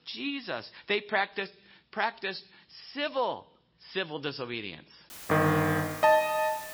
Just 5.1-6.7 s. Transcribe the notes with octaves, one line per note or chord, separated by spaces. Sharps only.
G1 D#3
D#5 A5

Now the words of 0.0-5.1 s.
Jesus. They practiced, practiced civil, civil disobedience.